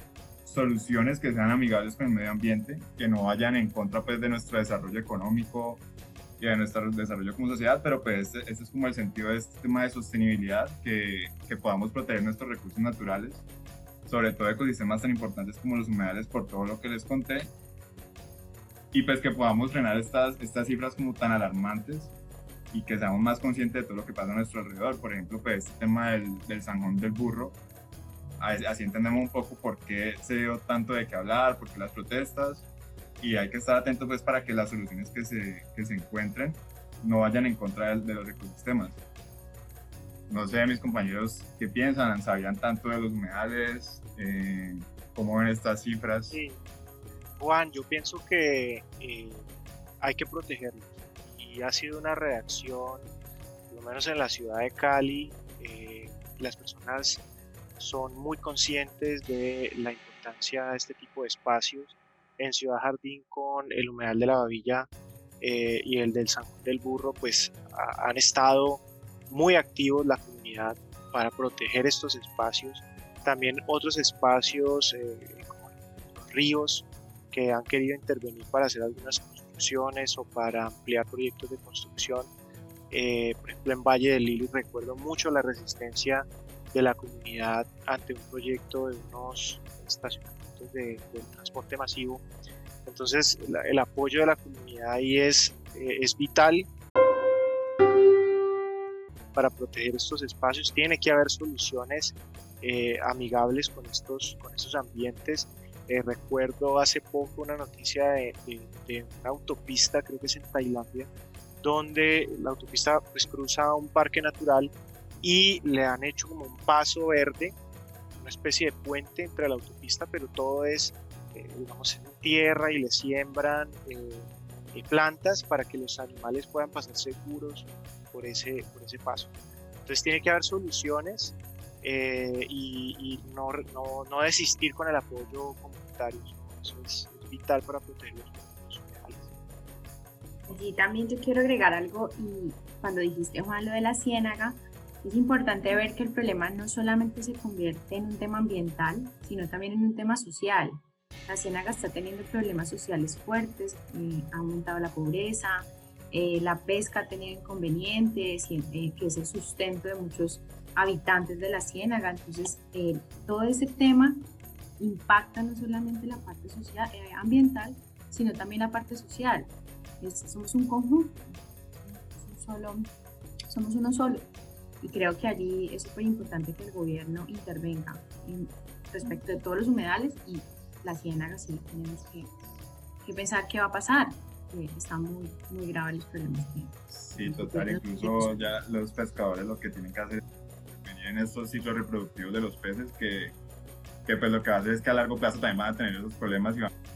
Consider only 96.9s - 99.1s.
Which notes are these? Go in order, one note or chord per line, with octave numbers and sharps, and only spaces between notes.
C5
G4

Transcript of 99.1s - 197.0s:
para proteger estos espacios. Tiene que haber soluciones eh, amigables con estos, con estos ambientes. Eh, recuerdo hace poco una noticia de, de, una autopista, creo que es en Tailandia, donde la autopista pues, cruza un parque natural y le han hecho como un paso verde, una especie de puente entre la autopista, pero todo es, eh, digamos, en tierra y le siembran plantas para que los animales puedan pasar seguros por ese, por ese paso. Entonces tiene que haber soluciones eh, y, no, no, no, desistir con el apoyo comunitario. Eso es, vital para proteger los animales. Sí, también yo quiero agregar algo y cuando dijiste Juan lo de la ciénaga, es importante ver que el problema no solamente se convierte en un tema ambiental, sino también en un tema social. La ciénaga está teniendo problemas sociales fuertes, eh, ha aumentado la pobreza, eh, la pesca ha tenido inconvenientes, eh, que es el sustento de muchos habitantes de la ciénaga. Entonces, eh, todo ese tema impacta no solamente la parte social, ambiental, sino también la parte social. somos un conjunto, solo, somos uno solo. Y creo que allí es súper importante que el gobierno intervenga respecto de todos los humedales y la ciénaga, sí, tenemos que, que pensar qué va a pasar están muy, muy graves los problemas Sí, total, incluso ya los pescadores lo que tienen que hacer es en estos ciclos reproductivos de los peces que, que pues lo que va a hacer es que a largo plazo también van a tener esos problemas y van,